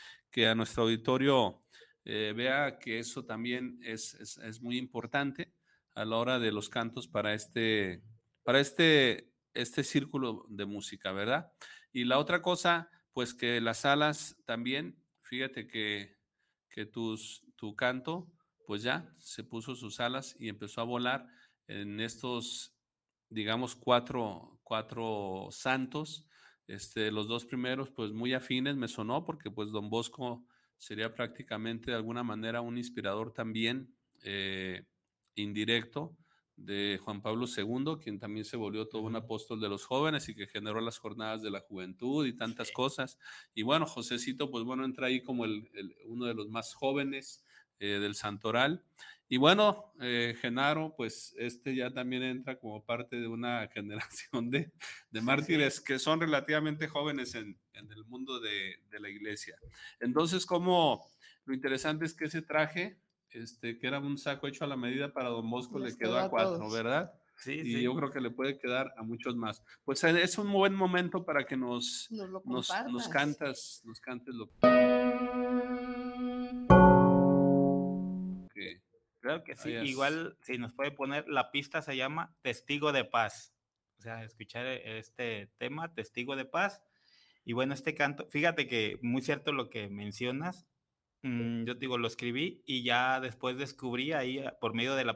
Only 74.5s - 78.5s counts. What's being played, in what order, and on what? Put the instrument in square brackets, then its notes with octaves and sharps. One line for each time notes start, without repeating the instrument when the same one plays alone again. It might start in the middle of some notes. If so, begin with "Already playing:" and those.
[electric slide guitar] B3 [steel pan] D#5
[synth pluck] B1 [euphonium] C#3 [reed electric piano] F#3 [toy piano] C5 A5 C#6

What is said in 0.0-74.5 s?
que a nuestro auditorio eh, vea que eso también es, es, es, muy importante a la hora de los cantos para este, para este, este círculo de música, ¿verdad? Y la otra cosa, pues que las alas también, fíjate que, que tus, tu canto, pues ya se puso sus alas y empezó a volar en estos, digamos, cuatro, cuatro santos. Este, los dos primeros, pues muy afines me sonó, porque pues Don Bosco sería prácticamente de alguna manera un inspirador también eh, indirecto de Juan Pablo II, quien también se volvió todo un apóstol de los jóvenes y que generó las jornadas de la juventud y tantas cosas. Y bueno, Josecito, pues bueno, entra ahí como el, uno de los más jóvenes eh, del Santoral. Y bueno, eh, Genaro, pues este ya también entra como parte de una generación de, de mártires que son relativamente jóvenes en, en el mundo de, de, la iglesia. Entonces, como lo interesante es que ese traje este, que era un saco hecho a la medida para Don Bosco, le quedó a cuatro, ¿verdad? Sí, y sí. yo creo que le puede quedar a muchos más. Pues eh, es un buen momento para que nos, nos, nos, cantas, nos cantes lo